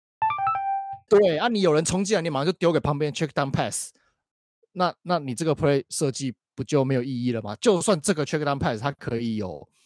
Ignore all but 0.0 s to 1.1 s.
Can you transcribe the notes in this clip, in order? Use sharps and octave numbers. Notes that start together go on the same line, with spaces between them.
A5
D6
G5
E6
G5